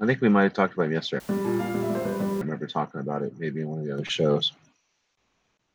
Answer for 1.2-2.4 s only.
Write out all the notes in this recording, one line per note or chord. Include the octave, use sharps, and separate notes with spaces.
G3
A#2
A#2 F5
G3
E5
G3
C5
G3 B4
G3